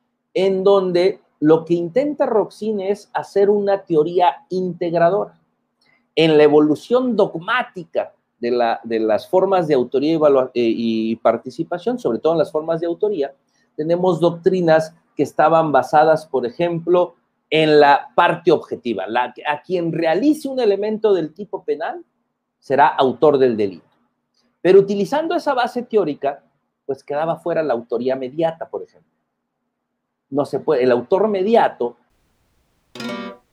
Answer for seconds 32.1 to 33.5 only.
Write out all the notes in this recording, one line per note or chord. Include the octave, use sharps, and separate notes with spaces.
B2 G3 A#3 B3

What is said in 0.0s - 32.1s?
en donde lo que intenta Roxin es hacer una teoría integradora. En la evolución dogmática de, la, de las formas de autoría y, participación, sobre todo en las formas de autoría, tenemos doctrinas que estaban basadas, por ejemplo, en la parte objetiva. La, a quien realice un elemento del tipo penal será autor del delito. Pero utilizando esa base teórica, pues quedaba fuera la autoría mediata, por ejemplo. No se puede, el autor mediato